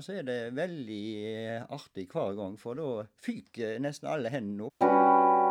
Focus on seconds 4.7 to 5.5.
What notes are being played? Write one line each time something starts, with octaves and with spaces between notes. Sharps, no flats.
G3 C#4 F#4 B4